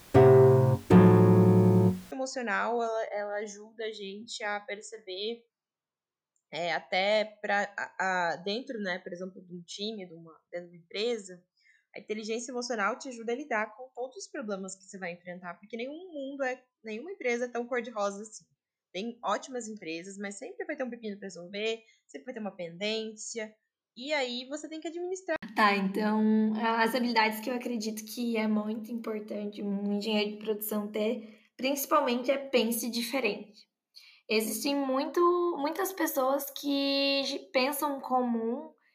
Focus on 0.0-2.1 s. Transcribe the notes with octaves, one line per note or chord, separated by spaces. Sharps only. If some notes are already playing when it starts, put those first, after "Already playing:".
A2 C3 G4 E5 F#5
A2 F3 F#3 D#4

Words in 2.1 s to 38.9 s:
emocional, ela, ela ajuda a gente a perceber é, até para dentro, né, por exemplo, de um time, de uma, de uma empresa, a inteligência emocional te ajuda a lidar com todos os problemas que você vai enfrentar, porque nenhum mundo é, nenhuma empresa é tão cor-de-rosa assim. Tem ótimas empresas, mas sempre vai ter um pepino para resolver, sempre vai ter uma pendência, e aí você tem que administrar. Tá, então as habilidades que eu acredito que é muito importante um engenheiro de produção ter, principalmente é pense diferente. Existem muito, muitas pessoas que pensam comum,